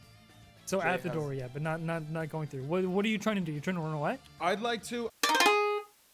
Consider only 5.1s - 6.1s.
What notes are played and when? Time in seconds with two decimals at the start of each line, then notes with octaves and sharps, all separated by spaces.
5.23 D5
5.29 D#4
5.35 C5
5.40 F4
5.46 G#4